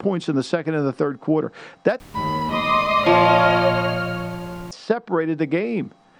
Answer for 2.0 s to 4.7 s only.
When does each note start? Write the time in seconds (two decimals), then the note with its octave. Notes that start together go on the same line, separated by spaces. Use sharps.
2.15 D#2 B5
2.52 D#5 C6 D6 D#6
3.06 A#1 F3 C#5 F6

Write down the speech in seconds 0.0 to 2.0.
points in the second and the third quarter. That